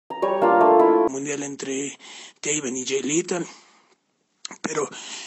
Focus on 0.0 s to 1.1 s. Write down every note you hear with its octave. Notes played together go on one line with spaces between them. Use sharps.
A#5
G3 C#5 C#6
A#3 D4 F4
A3
E4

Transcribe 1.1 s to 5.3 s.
mundial entre Taven y Jay Little, pero